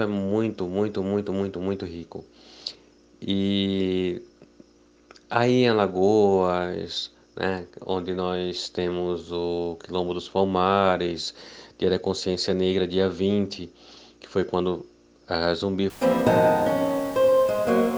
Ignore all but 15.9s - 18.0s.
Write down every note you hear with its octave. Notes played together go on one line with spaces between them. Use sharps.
E3 F3 G3 A#3 C4 E4
F2 D#3 F3 G#3 F#5 A5
C#4
C5
G#3
F#3 A#3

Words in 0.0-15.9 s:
é muito, muito, muito, muito, muito rico. E aí em Alagoas, né, onde nós temos o Quilombo dos Palmares, Dia da Consciência Negra, dia 20, que foi quando Zumbi